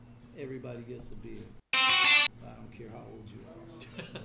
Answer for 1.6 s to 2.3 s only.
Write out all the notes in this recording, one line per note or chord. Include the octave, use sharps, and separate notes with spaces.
C4
F#4
D4